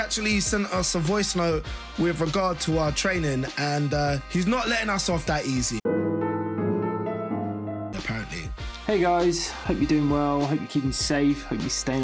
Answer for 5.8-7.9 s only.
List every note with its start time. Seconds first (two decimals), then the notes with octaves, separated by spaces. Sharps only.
5.85 G#2 E3 G#3 B4
6.21 A4
6.58 A2 F3 G#3 G#4
6.82 A4
7.06 E5
7.30 G#2 G#3 F5
7.67 E5